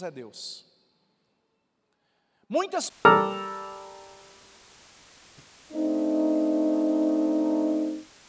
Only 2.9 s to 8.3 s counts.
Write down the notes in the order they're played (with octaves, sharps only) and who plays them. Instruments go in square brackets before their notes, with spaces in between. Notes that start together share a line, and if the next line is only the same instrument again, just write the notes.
[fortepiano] G3 A4 A#4 A#5 D6 F6
[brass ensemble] A3 C4 D4 D#4